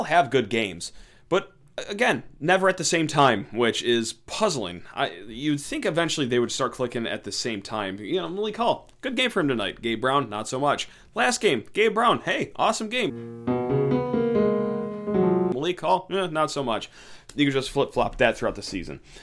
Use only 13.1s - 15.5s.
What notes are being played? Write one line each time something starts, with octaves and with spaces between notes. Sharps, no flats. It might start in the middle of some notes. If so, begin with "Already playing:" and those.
Already playing: A#2
B2
C#3
B3
A#3
G#3
G#3
F#3
F3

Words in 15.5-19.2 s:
Malik Hall, eh, not so much. You can just flip flop that throughout the season.